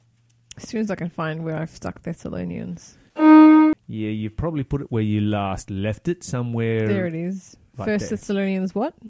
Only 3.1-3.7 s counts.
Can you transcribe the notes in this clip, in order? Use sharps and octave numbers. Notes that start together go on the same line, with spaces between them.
D#4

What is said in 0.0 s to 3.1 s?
As soon as I can find where I've stuck Thessalonians.